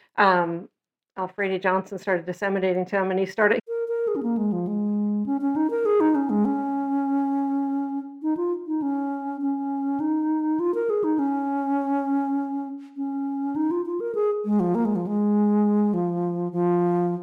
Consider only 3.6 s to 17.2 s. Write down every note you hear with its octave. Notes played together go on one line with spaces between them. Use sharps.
A#4
A#4
G#4
C#4
A#3
G#3
F3
G#3
C#4
C#4
D#4
A#4
G#4
D#4
C#4
G#3
C#4
D#4
F4
D#4
C#4
C#4
D#4
F4
A#4
G#4
D#4
C#4
C#4
D#4
F4
F4
A#4
G#4
G#3
F3
A#3
G#3
F3
G#3
F3
F3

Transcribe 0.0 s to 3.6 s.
um, Alfreddie Johnson started disseminating to him, and he started.